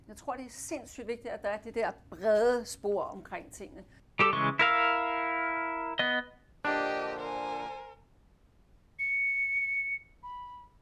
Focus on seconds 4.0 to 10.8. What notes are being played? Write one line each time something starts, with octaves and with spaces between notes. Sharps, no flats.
G3 G4 A4 D6
C#3 E3 G#3 C#6
E4 A#4 F5 E6
B3 D#5
A#2 D3 F3 D4 G4 D#5 G5
A#4 C5 G#5
C#7
B5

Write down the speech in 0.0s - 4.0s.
Jeg tror, det er sindssygt vigtigt, at der er det der brede spor omkring tingene.